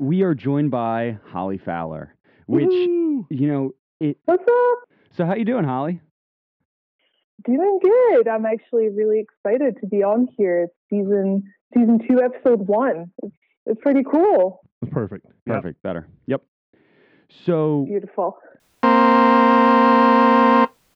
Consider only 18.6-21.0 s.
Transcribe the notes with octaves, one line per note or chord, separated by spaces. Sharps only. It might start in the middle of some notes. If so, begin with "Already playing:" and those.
A#3 C4